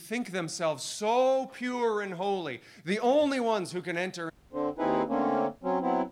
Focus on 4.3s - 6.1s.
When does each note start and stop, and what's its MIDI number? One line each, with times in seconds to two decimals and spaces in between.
4.53 4.69 50
4.53 4.69 60
4.78 5.03 39
4.78 5.03 60
4.78 5.03 63
4.78 5.03 64
4.78 5.03 68
4.78 5.03 71
5.09 5.46 50
5.09 5.46 57
5.09 5.46 58
5.09 5.46 60
5.09 5.46 61
5.64 5.78 54
5.64 5.78 60
5.64 5.78 61
5.82 6.02 54
5.82 6.02 59
5.82 6.02 60
5.82 6.02 64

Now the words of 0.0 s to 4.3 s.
think themselves so pure and holy, the only ones who can enter